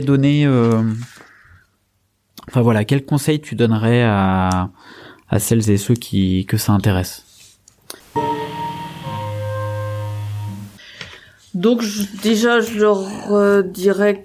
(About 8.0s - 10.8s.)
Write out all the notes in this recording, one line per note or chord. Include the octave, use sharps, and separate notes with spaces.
D#3 F3 D4 A4 A#5
C#2 G#2 C5